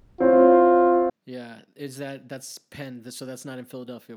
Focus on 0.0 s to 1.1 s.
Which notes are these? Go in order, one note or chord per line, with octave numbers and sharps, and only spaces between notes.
C4 E4 F4 C#5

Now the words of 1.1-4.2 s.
Yeah, is that that's Penn? So that's not in Philadelphia.